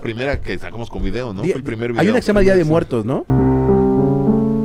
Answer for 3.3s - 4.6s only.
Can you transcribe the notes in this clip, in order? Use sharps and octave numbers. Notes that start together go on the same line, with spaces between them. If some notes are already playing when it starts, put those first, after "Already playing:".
Already playing: C2
C3
G3
C#3
A3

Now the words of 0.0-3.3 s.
primera que sacamos con video, ¿no? día- Fue el primer video. hay una que se llama Día de Muertos, ¿no?